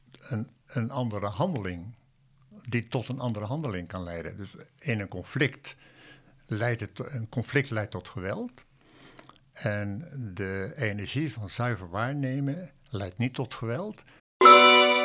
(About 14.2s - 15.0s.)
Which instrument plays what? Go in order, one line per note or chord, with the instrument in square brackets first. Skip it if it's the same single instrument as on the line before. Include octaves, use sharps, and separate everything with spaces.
[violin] B3 D5 [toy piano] F#4 E6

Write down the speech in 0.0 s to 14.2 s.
een, een andere handeling die tot een andere handeling kan leiden. Dus in een conflict leidt het, een conflict leidt tot geweld. En de energie van zuiver waarnemen leidt niet tot geweld,